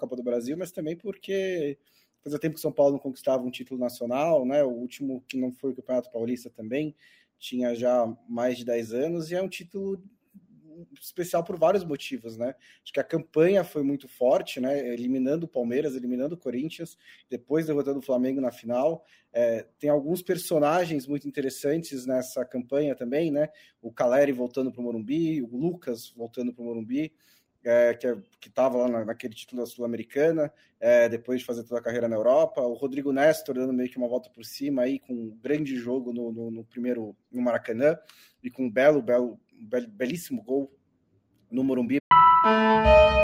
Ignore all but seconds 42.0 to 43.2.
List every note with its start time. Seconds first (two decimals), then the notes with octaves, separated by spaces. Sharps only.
42.11 B5 E6
42.44 A3
42.85 B1 D#5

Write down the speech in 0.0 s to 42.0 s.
Copa do Brasil, mas também porque fazia tempo que São Paulo não conquistava um título nacional, né? O último que não foi o Campeonato Paulista também tinha já mais de 10 anos e é um título especial por vários motivos, né? Acho que a campanha foi muito forte, né? Eliminando o Palmeiras, eliminando o Corinthians, depois derrotando o Flamengo na final. É, tem alguns personagens muito interessantes nessa campanha também, né? O Caleri voltando para o Morumbi, o Lucas voltando para o Morumbi. É, que é, estava lá na, naquele título da Sul-Americana, é, depois de fazer toda a carreira na Europa. O Rodrigo Nestor dando meio que uma volta por cima aí, com um grande jogo no, no, no primeiro no Maracanã, e com um belo, belo belíssimo gol no Morumbi